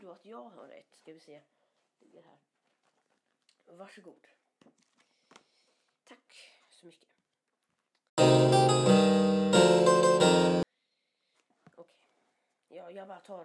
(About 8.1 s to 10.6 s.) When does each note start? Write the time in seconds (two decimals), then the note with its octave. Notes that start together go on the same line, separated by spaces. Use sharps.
8.18 D2 C3 D#3 D#4
8.52 G4
8.69 G#4
8.86 G2 D#3
9.53 D2 D3 F3 A#4
9.87 C5
10.03 C5
10.20 F2 D#3 A#4